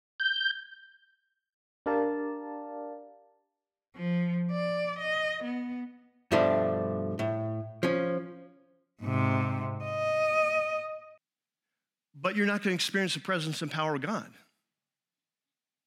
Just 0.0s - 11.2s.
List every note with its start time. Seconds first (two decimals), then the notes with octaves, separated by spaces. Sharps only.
0.20 G6
1.86 D4 G4 A#4 D5 F5 A5
3.96 F3
4.51 D5
4.99 D#5
5.44 B3
6.32 G2 B2 F3 G3 A3 D4
7.19 A2
7.83 F3 C#4
9.02 G#2 C3
9.85 D#5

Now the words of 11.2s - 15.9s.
but you're not going to experience the presence and power of God.